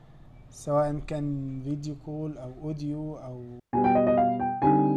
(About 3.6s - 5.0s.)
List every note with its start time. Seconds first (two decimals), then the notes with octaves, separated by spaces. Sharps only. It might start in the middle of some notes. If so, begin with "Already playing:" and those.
3.73 B2 G3 B3 G#5
3.84 G5
3.95 D#5
4.07 D#5
4.17 F5
4.40 G5
4.62 D3 G3 C4 D#4 G#5